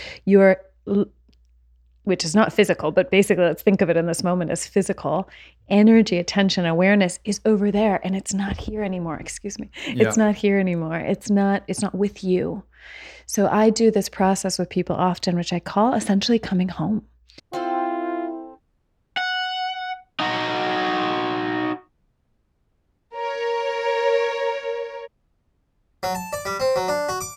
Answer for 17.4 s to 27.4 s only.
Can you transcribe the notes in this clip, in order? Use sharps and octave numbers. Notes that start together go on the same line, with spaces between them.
C4 E4 F4 A4 C5
F#5
D#4 F#4
A#4 C#5
F#3
A5
D5
G3
C4
F#3
D4
F#4
D6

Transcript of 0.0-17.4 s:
you're, which is not physical, but basically let's think of it in this moment as physical energy, attention, awareness is over there and it's not here anymore. Excuse me. Yeah. It's not here anymore. It's not, it's not with you. So I do this process with people often, which I call essentially coming home